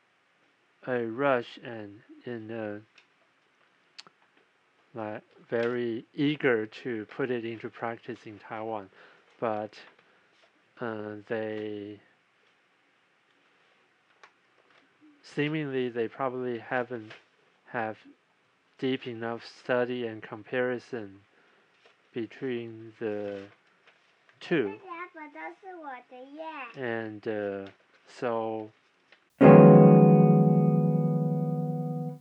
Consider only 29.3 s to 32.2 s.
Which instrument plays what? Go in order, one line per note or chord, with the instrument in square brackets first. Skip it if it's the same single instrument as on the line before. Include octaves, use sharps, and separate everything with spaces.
[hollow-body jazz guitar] D#3 F3 F#3 G#3 B3 C#4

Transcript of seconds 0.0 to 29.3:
a rush and in a like very eager to put it into practice in Taiwan, but uh, they seemingly they probably haven't have deep enough study and comparison between the two. And uh, so